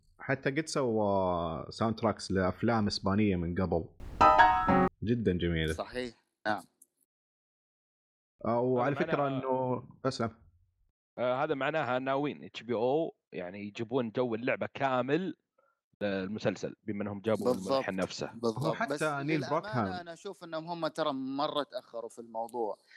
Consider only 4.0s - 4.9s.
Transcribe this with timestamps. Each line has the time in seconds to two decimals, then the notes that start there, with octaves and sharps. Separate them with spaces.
4.21 D#5 G5 A5 B5 D#6 E6
4.38 F#5 A#5 C6 G#6
4.67 C#3 F#3 C4 C#4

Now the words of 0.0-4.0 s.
حتى قد سوى soundtracks لأفلام إسبانية من قبل.